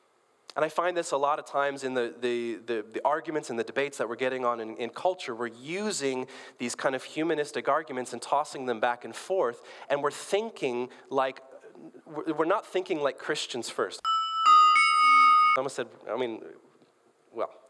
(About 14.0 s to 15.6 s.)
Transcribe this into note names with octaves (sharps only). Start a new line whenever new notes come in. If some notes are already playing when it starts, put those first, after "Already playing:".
E6
D#6
C#7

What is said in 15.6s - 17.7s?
I almost said, I mean, well,